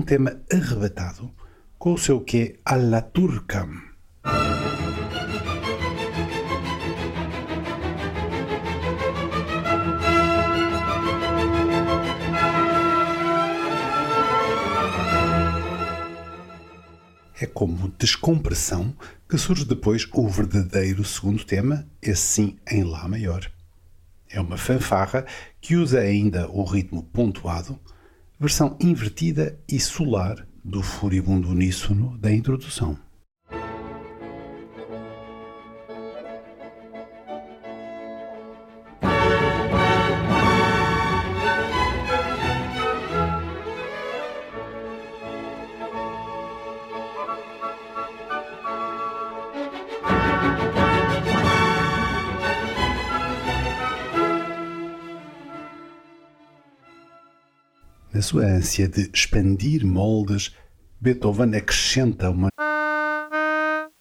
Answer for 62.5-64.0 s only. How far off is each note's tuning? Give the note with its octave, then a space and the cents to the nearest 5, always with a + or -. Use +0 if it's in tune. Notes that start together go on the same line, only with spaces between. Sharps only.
D#4 -45
D#4 -5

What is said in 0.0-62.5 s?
tema arrebatado com o seu quê alla turca. É como descompressão que surge depois o verdadeiro segundo tema, esse sim em Lá maior. É uma fanfarra que usa ainda o ritmo pontuado, versão invertida e solar do furibundo uníssono da introdução. Na sua ânsia de expandir moldes, Beethoven acrescenta uma